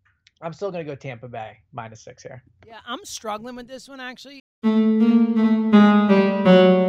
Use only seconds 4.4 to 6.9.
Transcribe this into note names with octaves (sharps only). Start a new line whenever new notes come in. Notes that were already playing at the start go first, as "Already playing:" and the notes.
A3
A#3
A3
G#3
G3
F#3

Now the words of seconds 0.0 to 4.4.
I'm still going to go Tampa Bay minus six here. Yeah, I'm struggling with this one actually.